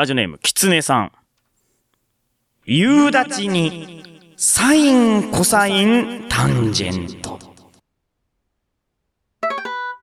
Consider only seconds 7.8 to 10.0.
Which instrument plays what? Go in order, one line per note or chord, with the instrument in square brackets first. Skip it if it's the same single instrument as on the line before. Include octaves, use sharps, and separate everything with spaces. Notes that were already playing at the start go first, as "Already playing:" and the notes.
[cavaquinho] E5
C#5
G5
B4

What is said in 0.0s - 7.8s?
ラジオネーム、きつねさん。夕立に、サイン、コサイン、タンジェント。